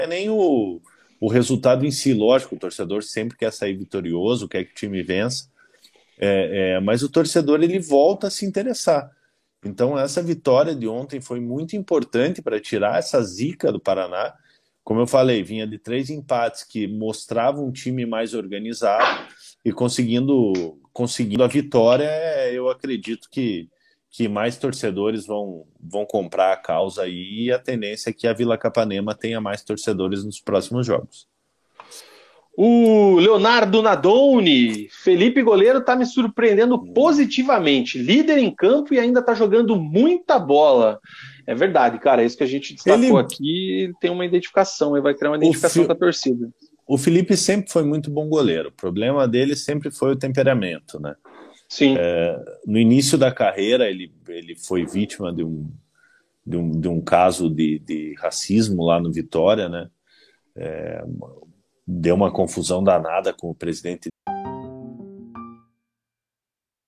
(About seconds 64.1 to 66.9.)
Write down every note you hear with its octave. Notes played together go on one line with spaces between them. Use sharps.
G3 G5
C3 A#5
C3
A#2
G3
A#2
A#2 D6